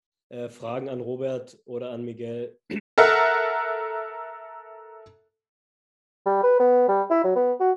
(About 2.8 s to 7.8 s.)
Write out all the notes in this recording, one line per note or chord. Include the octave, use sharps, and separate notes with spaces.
A4 A#4 E5 F#5
G3
B4
B3
G3
E4
F#3
B3
F#4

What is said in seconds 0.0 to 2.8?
äh, Fragen an Robert oder an Miguel